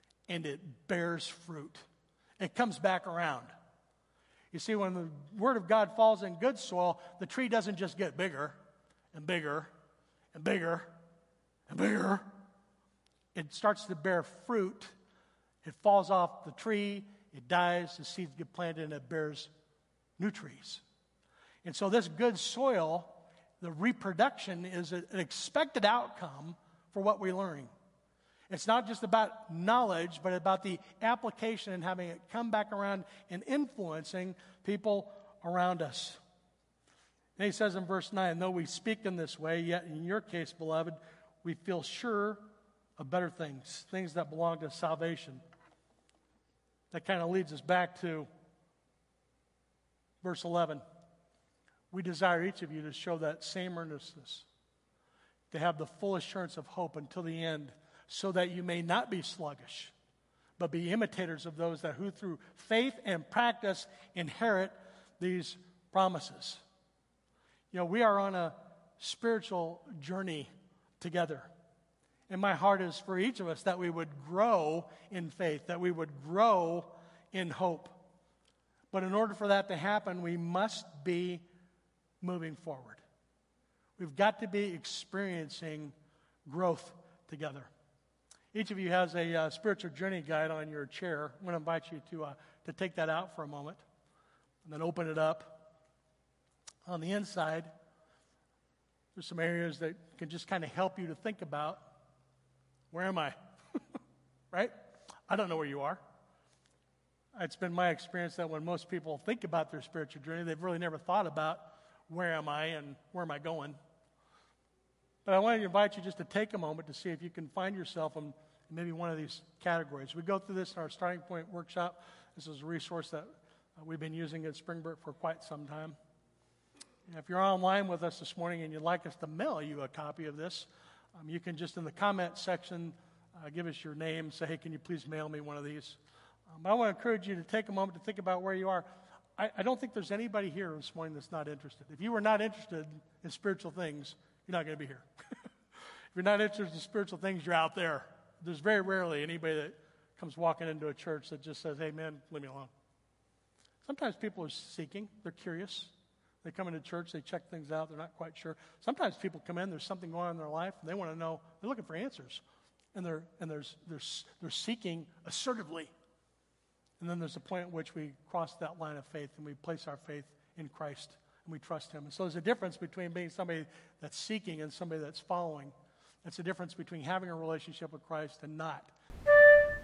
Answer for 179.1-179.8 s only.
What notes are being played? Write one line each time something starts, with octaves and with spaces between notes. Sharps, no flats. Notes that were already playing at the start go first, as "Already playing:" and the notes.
D5